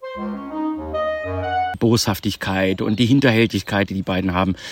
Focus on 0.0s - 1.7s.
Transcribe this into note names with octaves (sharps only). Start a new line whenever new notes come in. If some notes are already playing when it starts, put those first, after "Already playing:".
C5
C#2
C#4
D#4
D#2
D#5
F#2
F#5